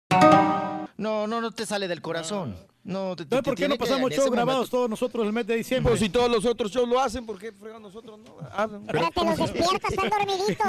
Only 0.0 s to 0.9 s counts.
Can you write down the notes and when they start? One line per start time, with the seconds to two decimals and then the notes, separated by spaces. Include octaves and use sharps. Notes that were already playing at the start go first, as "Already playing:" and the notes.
0.11 F#3
0.21 D#4
0.32 G3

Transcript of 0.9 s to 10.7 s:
No, no, te sale del corazón. No, te, Entonces, ¿por qué no pasamos shows grabados todos nosotros el mes de diciembre? Pues si todos los otros shows lo hacen, ¿por qué fregan nosotros no? Ah, Espérate, los despiertas, están dormiditos.